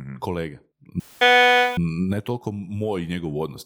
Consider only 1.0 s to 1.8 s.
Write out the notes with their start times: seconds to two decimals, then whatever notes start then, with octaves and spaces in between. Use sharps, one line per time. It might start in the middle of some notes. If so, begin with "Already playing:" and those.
1.21 B3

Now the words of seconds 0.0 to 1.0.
kolege.